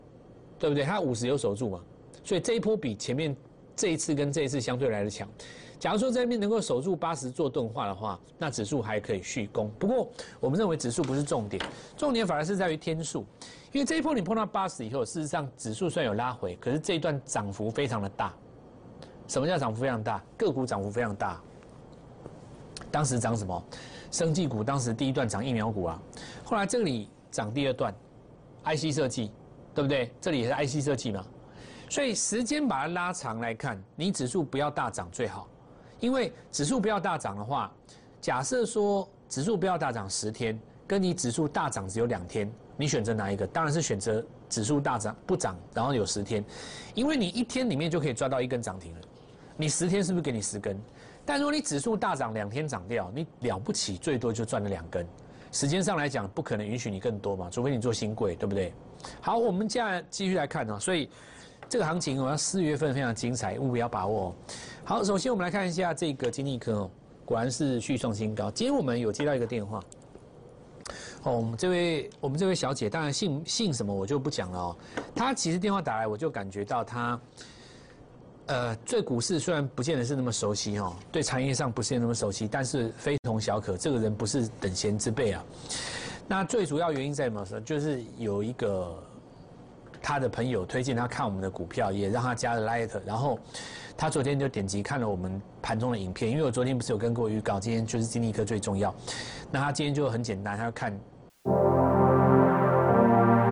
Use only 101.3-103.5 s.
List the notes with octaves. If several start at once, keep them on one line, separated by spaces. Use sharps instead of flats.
F2 C3 G3
A#2 G3 A#3